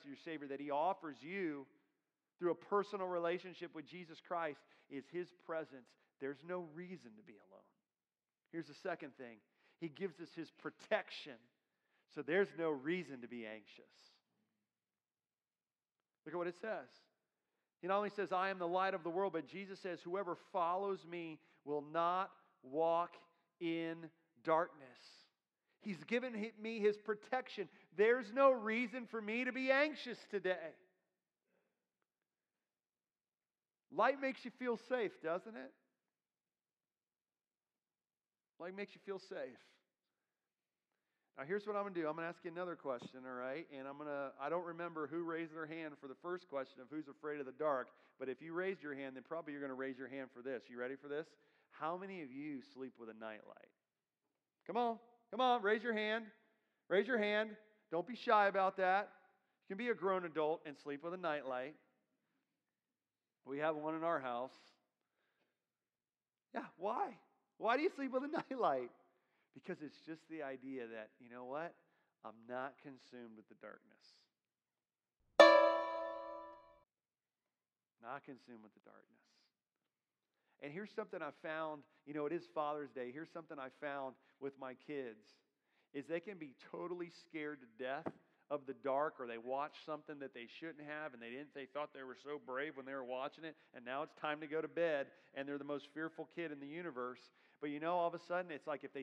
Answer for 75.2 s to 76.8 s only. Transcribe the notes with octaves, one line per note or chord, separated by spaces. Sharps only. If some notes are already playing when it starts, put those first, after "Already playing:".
E4 C#5 D5